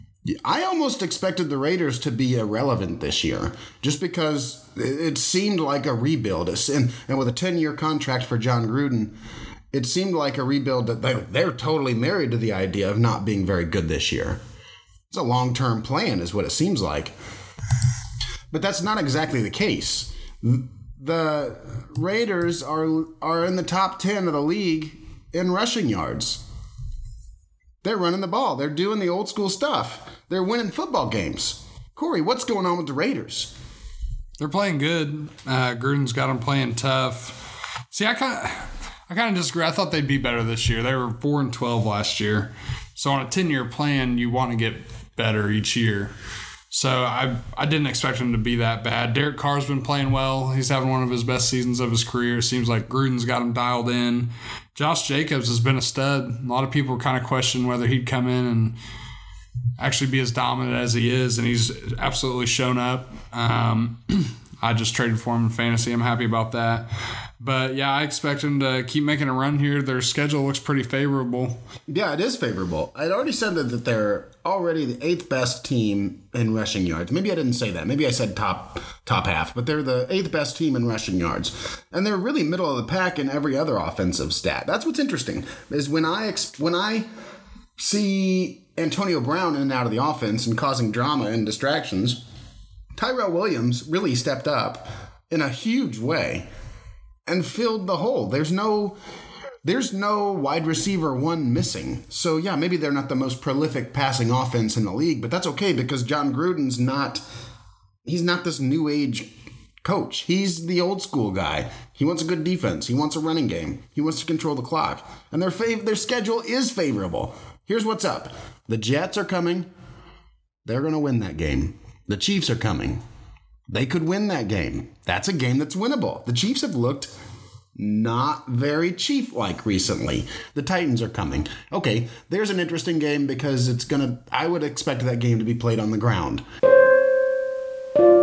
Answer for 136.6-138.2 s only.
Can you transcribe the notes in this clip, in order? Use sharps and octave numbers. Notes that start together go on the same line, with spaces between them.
C5 C#5
F4 D5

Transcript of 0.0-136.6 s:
I almost expected the Raiders to be irrelevant this year, just because it seemed like a rebuild. And, and with a 10 year contract for Jon Gruden, it seemed like a rebuild that they, they're totally married to the idea of not being very good this year. It's a long term plan, is what it seems like. But that's not exactly the case the Raiders are are in the top 10 of the league in rushing yards. They're running the ball. They're doing the old school stuff. They're winning football games. Corey, what's going on with the Raiders? They're playing good. Uh, Gruden's got them playing tough. See, I kind of, I kind of disagree. I thought they'd be better this year. They were four and twelve last year. So on a ten year plan, you want to get better each year. So I I didn't expect him to be that bad. Derek Carr's been playing well. He's having one of his best seasons of his career. Seems like Gruden's got him dialed in. Josh Jacobs has been a stud. A lot of people kind of question whether he'd come in and actually be as dominant as he is, and he's absolutely shown up. Um, I just traded for him in fantasy. I'm happy about that. But yeah, I expect them to keep making a run here. Their schedule looks pretty favorable. Yeah, it is favorable. I'd already said that, that they're already the eighth best team in rushing yards. Maybe I didn't say that. Maybe I said top top half, but they're the eighth best team in rushing yards, and they're really middle of the pack in every other offensive stat. That's what's interesting is when I when I see Antonio Brown in and out of the offense and causing drama and distractions. Tyrell Williams really stepped up in a huge way and filled the hole. There's no there's no wide receiver one missing. So yeah, maybe they're not the most prolific passing offense in the league, but that's okay because Jon Gruden's not he's not this new age coach. He's the old school guy. He wants a good defense. He wants a running game. He wants to control the clock. And their fav- their schedule is favorable. Here's what's up. The Jets are coming. They're going to win that game. The Chiefs are coming. They could win that game. That's a game that's winnable. The Chiefs have looked not very Chief like recently. The Titans are coming. Okay, there's an interesting game because it's going to, I would expect that game to be played on the ground.